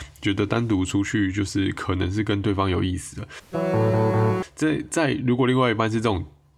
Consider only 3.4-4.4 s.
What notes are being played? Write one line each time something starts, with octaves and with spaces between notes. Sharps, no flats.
E3 F#3
A2
A2
A2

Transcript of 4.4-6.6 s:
在在如果另外一半是这种